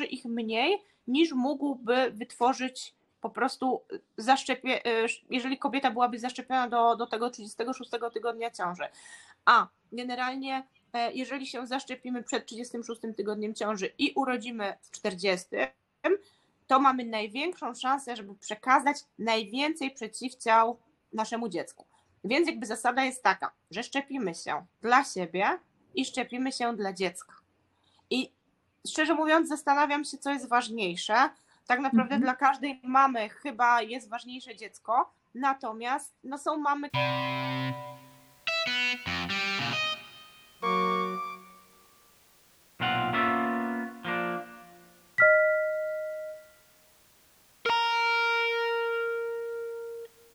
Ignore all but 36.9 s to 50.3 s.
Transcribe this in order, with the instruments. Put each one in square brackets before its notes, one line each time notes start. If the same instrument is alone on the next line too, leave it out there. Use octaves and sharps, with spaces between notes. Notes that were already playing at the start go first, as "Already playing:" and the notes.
[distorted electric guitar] C3 [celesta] D5 F#5 B5
[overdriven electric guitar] E5
B3
F2
G3
A#2 C#3
D#5
[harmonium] F#3 [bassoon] A#3 [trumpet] C#6 [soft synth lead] D6
[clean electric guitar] B1 A#2 C4 F4 F#5
A#3 B3 C#4 F4 E5
F3 A#3 D4
[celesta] D#5 F6 B6
[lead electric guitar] A#4 A#5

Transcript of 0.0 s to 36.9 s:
ich mniej niż mógłby wytworzyć po prostu zaszczepie, e, jeżeli kobieta byłaby zaszczepiona do, do tego 36 tygodnia ciąży. A generalnie, e, jeżeli się zaszczepimy przed 36 tygodniem ciąży i urodzimy w 40, to mamy największą szansę, żeby przekazać najwięcej przeciwciał naszemu dziecku. Więc jakby zasada jest taka, że szczepimy się dla siebie i szczepimy się dla dziecka. I szczerze mówiąc, zastanawiam się, co jest ważniejsze. Tak naprawdę mhm. dla każdej mamy chyba jest ważniejsze dziecko, natomiast no, są mamy,